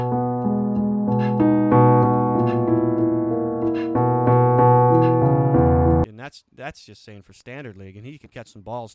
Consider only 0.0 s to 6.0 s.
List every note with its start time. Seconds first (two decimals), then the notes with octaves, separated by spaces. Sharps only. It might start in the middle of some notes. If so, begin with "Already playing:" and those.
Already playing: B2
0.12 B3
0.44 G#3
0.76 G#3
1.07 B2
1.40 D#4
1.72 B2
2.03 B2
2.35 A#2
2.68 E4
2.99 E4
3.31 A#3
3.62 E4
3.95 B2
4.27 B2
4.59 B2
4.90 E3
5.22 C#3
5.54 E2
5.85 E3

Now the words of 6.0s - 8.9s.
And that's that's just saying for standard league. And he can catch some balls